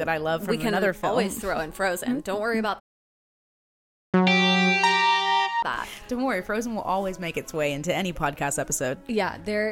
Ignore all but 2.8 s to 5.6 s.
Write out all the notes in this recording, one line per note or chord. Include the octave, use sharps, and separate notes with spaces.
F#3
G4
A#5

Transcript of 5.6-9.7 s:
that. Don't worry, Frozen will always make its way into any podcast episode. Yeah, there